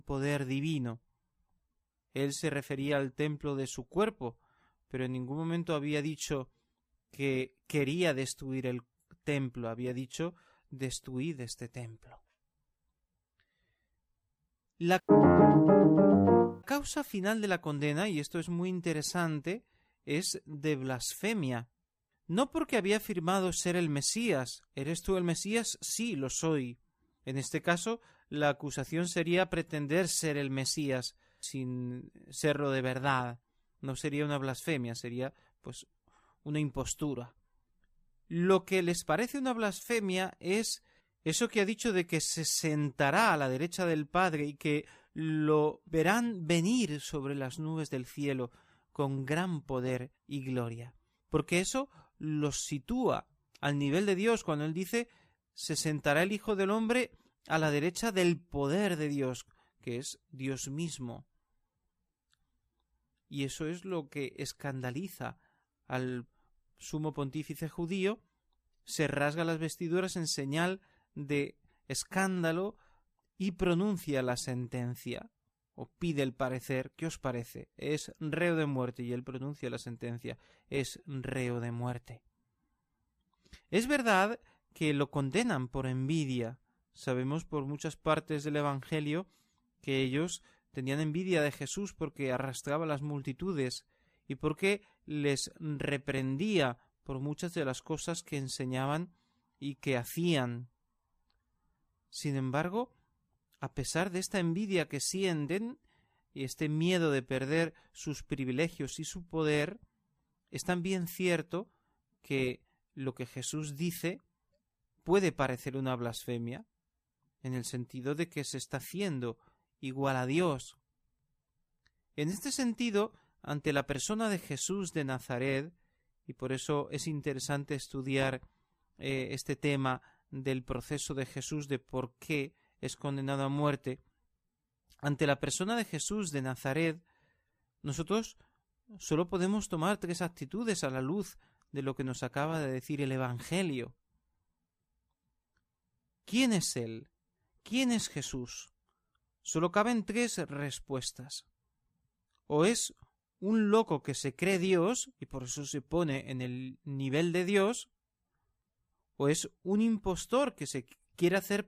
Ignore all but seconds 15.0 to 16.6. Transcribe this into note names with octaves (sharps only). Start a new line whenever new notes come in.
D3 G#3 D#4 G#4
F2
D3 G#3 D#4 G#4
D#3
G3 D4 G#4
D#3
G3 D4 G#4
G2
F3 A#3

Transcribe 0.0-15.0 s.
poder divino. Él se refería al templo de su cuerpo, pero en ningún momento había dicho que quería destruir el templo, había dicho destruid este templo. La